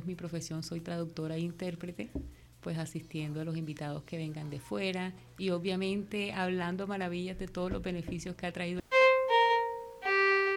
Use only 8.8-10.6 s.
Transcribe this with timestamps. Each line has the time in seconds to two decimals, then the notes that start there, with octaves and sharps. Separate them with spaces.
8.92 C5
9.29 A#4
10.04 G4